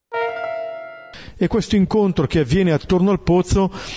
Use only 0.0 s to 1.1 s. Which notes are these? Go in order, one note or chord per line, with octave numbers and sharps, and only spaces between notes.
A#4 E5
F5
E5
F5
E5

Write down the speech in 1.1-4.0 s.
E questo incontro che avviene attorno al pozzo